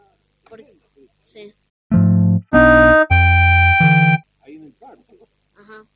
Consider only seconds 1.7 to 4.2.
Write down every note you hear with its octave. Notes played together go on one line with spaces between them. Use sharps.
G#2 F3 A3
B1 B3 D4 D#4
F2 G5
D3 E3